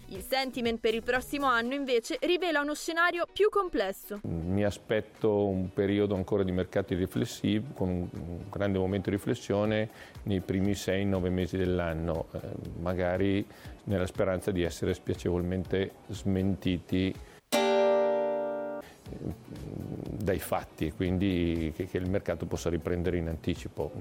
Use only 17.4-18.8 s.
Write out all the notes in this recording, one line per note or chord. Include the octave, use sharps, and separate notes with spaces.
D3 A#3 D4 G4 A#4